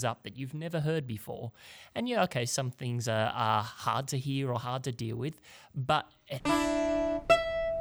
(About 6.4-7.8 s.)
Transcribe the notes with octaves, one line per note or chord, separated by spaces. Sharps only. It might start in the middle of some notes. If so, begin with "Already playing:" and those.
D4 E4
E5